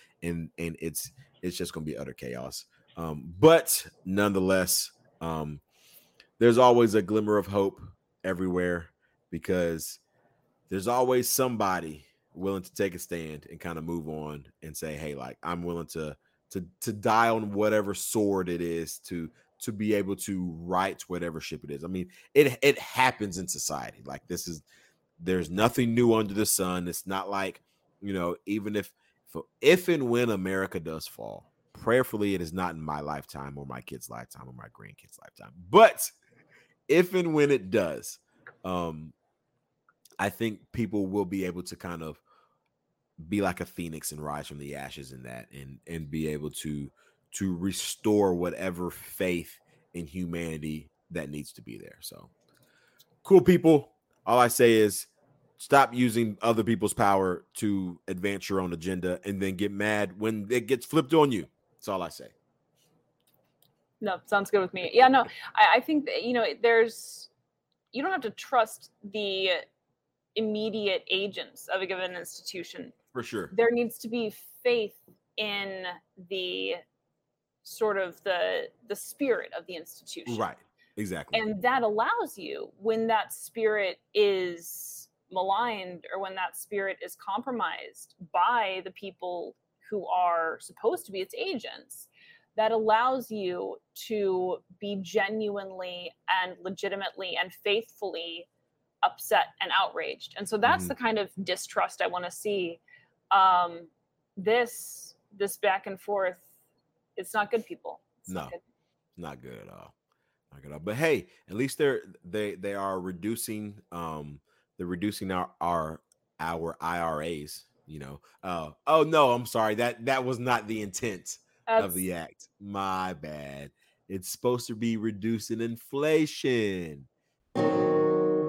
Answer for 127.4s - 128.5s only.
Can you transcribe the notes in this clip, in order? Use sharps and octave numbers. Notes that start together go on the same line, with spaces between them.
D#3 F#3 C4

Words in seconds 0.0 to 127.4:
and and it's it's just going to be utter chaos. Um but nonetheless um there's always a glimmer of hope everywhere because there's always somebody willing to take a stand and kind of move on and say hey like i'm willing to to to die on whatever sword it is to to be able to right whatever ship it is. I mean, it it happens in society. Like this is there's nothing new under the sun. It's not like, you know, even if if and when America does fall, prayerfully it is not in my lifetime or my kids' lifetime or my grandkids' lifetime. But if and when it does, um I think people will be able to kind of be like a phoenix and rise from the ashes in that and and be able to to restore whatever faith in humanity that needs to be there. So cool people. All I say is stop using other people's power to advance your own agenda and then get mad when it gets flipped on you. That's all I say. No, sounds good with me. Yeah, no, I, I think that, you know, there's you don't have to trust the immediate agents of a given institution. For sure. There needs to be faith in the sort of the the spirit of the institution. Right. Exactly. And that allows you when that spirit is maligned or when that spirit is compromised by the people who are supposed to be its agents that allows you to be genuinely and legitimately and faithfully upset and outraged and so that's mm-hmm. the kind of distrust i want to see um, this this back and forth it's not good people. It's no not good. not good at all not good at all. But hey at least they're they they are reducing um they're reducing our our our iras you know? Uh oh no i'm sorry that that was not the intent that's... of the act. My bad. It's supposed to be reducing inflation